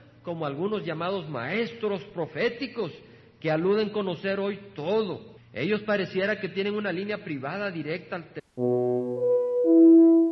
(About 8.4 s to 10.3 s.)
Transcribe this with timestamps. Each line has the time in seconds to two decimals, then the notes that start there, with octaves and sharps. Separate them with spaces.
8.58 B2
9.17 B4
9.65 E4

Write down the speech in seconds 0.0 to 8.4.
como algunos llamados maestros proféticos que aluden conocer hoy todo. Ellos pareciera que tienen una línea privada directa